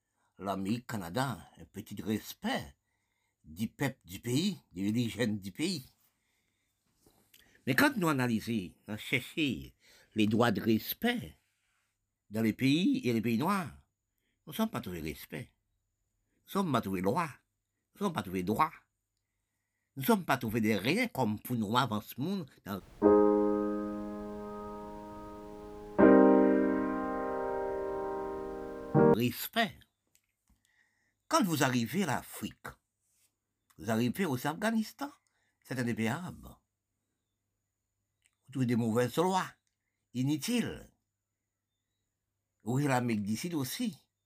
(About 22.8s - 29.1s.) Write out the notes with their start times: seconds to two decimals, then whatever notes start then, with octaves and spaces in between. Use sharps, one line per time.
23.02 G#3 D#4 G#4 C5
25.98 G3 C4 D#4 A#4
28.95 D#3 G3 A#3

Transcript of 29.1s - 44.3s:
respect. Quand vous arrivez à l'Afrique, vous arrivez au Afghanistan, c'est un des pays arabes. Vous trouvez des mauvaises lois inutile. Oui, l'Amérique du Sud aussi,